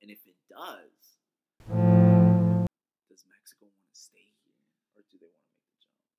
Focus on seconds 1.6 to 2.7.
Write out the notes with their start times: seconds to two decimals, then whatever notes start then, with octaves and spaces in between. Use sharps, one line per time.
1.71 A2 F3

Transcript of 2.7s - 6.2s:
does Mexico want to stay here or do they want to make the jump?